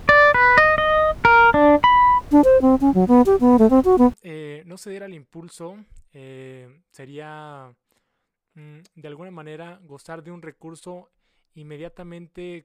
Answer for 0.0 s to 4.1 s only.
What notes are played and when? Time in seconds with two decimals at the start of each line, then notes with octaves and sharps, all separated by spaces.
0.09 D5
0.34 B4
0.58 D#5
0.78 D#5
1.25 A#4
1.54 D4
1.84 B5
2.32 D4
2.44 C5
2.62 C4
2.81 C#4
2.94 F#3
3.08 B3
3.26 G4
3.41 B3
3.59 A3
3.70 C4
3.85 F#4
3.98 B3